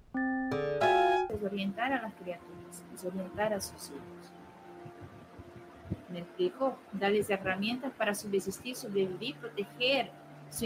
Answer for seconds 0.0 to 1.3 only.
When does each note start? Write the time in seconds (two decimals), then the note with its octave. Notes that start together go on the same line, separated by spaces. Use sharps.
0.14 C4 A6
0.52 D3 G#4
0.81 F4 F#4 E5 G5 G#5 F6